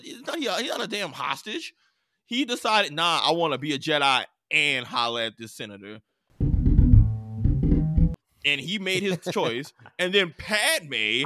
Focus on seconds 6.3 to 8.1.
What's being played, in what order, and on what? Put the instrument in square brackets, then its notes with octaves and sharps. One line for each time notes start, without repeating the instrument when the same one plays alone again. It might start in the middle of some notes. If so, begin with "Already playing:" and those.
[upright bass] C3
B2
A2
B2
A2
C3
E3
D#3
E3